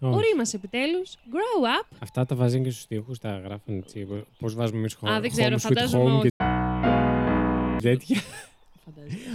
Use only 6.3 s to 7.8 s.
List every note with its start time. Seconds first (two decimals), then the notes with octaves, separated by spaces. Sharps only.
6.40 B1 F#5
6.83 B2 G#3 B3 F5
7.27 B1